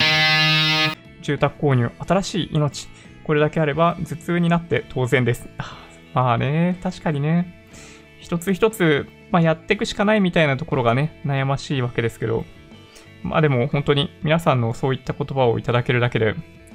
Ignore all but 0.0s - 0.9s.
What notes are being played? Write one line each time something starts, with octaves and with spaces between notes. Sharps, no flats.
D#3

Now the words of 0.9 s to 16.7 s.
住宅購入、新しい命。これだけあれば頭痛になって当然です。まあね、確かにね。一つ一つ、まあ、やっていくしかないみたいなところがね、悩ましいわけですけど。まあでも本当に皆さんのそういった言葉をいただけるだけで、